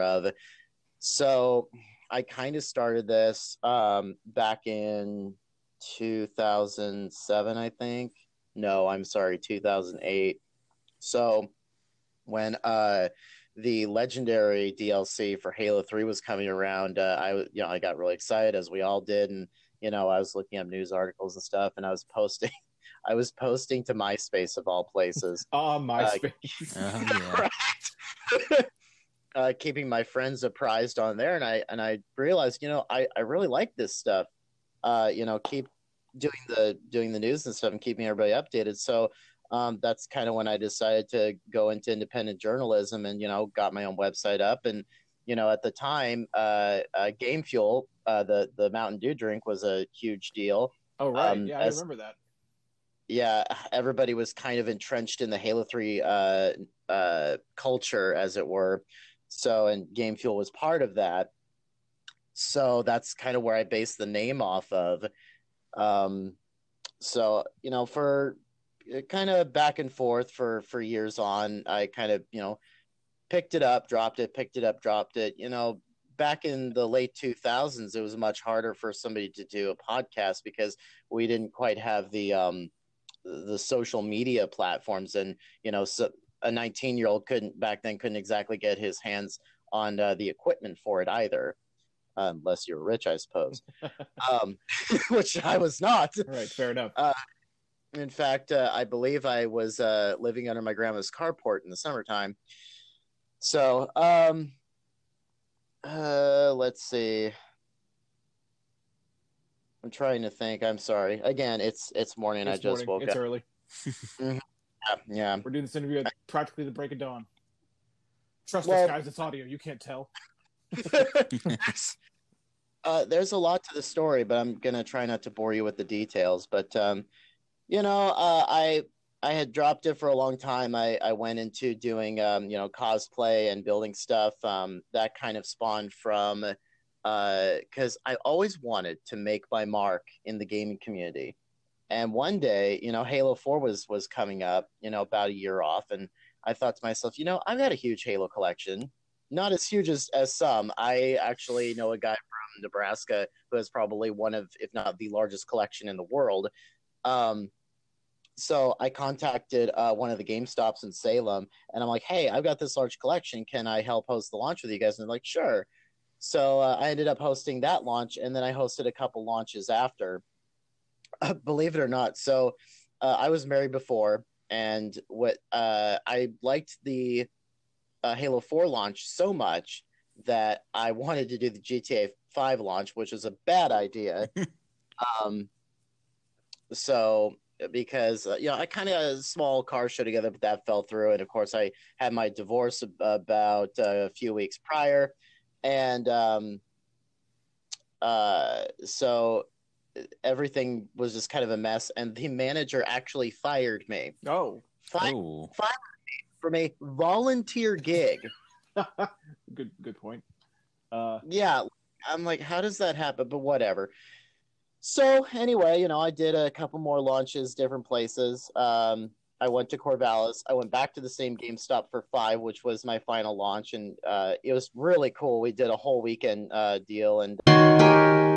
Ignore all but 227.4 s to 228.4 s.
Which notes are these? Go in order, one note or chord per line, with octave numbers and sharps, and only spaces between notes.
D#3 F#4 C#5 C6
G4 A#4 G#5